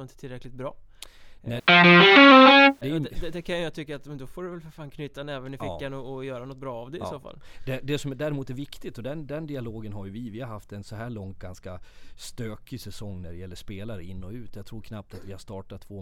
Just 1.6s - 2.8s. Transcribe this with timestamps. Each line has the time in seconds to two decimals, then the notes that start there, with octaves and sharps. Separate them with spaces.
1.69 F3
1.84 F3
2.00 G3
2.16 C#4
2.32 C4
2.46 C#4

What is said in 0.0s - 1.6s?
inte tillräckligt bra. Nej,